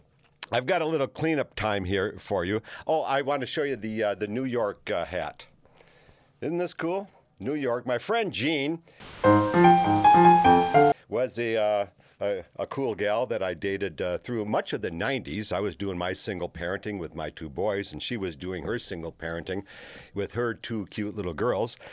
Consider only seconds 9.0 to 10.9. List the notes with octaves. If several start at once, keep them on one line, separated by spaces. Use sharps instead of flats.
G#2 C5
F3
G5
G#2 G5
G#5
F3
G#5
F2 G5
D3 F5